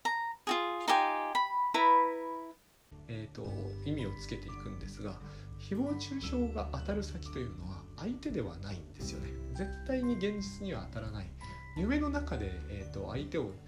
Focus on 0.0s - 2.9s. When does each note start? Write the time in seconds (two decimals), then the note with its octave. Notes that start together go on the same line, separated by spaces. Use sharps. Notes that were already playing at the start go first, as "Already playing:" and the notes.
0.05 A#5
0.47 F4 F#4 G#4
0.88 D#4 F4 G4 G#5
1.35 B5
1.74 E4 B4 A#5 B5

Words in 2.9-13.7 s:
えーと、意味をつけていくんですが誹謗中傷が当たる先というのは相手ではないんですよね。絶対に現実には当たらない。夢の中で、えーと相手を